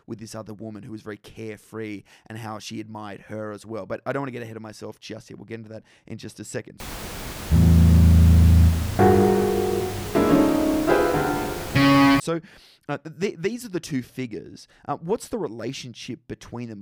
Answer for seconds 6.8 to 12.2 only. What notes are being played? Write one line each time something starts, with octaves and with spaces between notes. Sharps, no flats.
E2 A2
G2 F4 F#4 G#4 A#4
G#3 A#3 D4 E4
F3 A3 C#4 D#4
E4 F4 G4 G#4 B4 C5
D2
C#3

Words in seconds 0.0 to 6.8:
with this other woman who was very carefree and how she admired her as well. But I don't want to get ahead of myself just yet. We'll get into that in just a second.